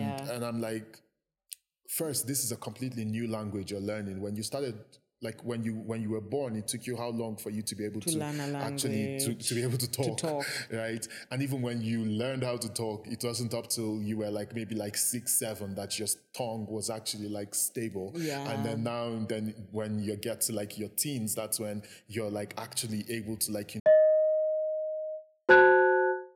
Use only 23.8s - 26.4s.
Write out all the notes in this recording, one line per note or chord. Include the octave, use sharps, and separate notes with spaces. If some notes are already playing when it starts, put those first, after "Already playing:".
D#5
F#4 C5 A5 F#6 G#6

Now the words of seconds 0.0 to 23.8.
Yeah. and I'm like, first, this is a completely new language you're learning. When you started. Like when you when you were born, it took you how long for you to be able to, learn a actually to, to be able to talk, talk. right? And even when you learned how to talk, it wasn't up till you were like maybe like six, seven that your tongue was actually like stable. Yeah. And then now and then when you get to like your teens, that's when you're like actually able to like, you